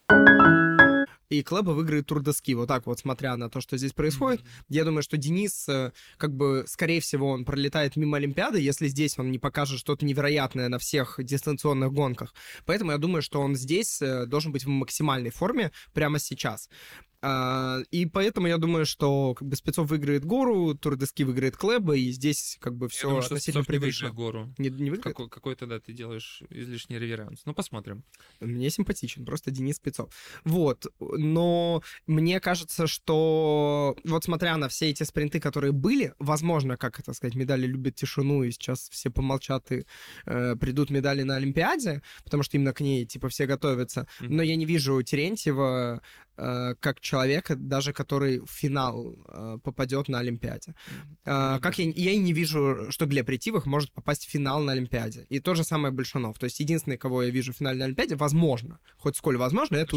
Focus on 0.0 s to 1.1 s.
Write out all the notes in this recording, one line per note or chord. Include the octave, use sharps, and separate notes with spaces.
G#3 C#4 F#6
G#6
E6
E3 F#6
C#4 G#6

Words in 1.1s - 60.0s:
и Клэба выиграет турдоски. Вот так вот, смотря на то, что здесь происходит. Mm-hmm. Я думаю, что Денис, э, как бы, скорее всего, он пролетает мимо Олимпиады, если здесь он не покажет что-то невероятное на всех дистанционных гонках. Поэтому я думаю, что он здесь э, должен быть в максимальной форме прямо сейчас. А, и поэтому я думаю, что как бы Спецов выиграет гору, Турдески выиграет Клэба, и здесь как бы все думаю, относительно привычно. гору. Не, не выиграет? Какой, какой-то, да, ты делаешь излишний реверанс. Ну, посмотрим. Мне симпатичен, просто Денис Спецов. Вот, но мне кажется, что вот смотря на все эти спринты, которые были, возможно, как это сказать, медали любят тишину, и сейчас все помолчат и э, придут медали на Олимпиаде, потому что именно к ней, типа, все готовятся. Mm-hmm. Но я не вижу Терентьева Э, как человека, даже который в финал э, попадет на Олимпиаде. Mm-hmm. Как я, я и не вижу, что Глеб Ретивых может попасть в финал на Олимпиаде. И то же самое Большанов. То есть единственный, кого я вижу в финале на Олимпиаде, возможно, хоть сколь возможно, это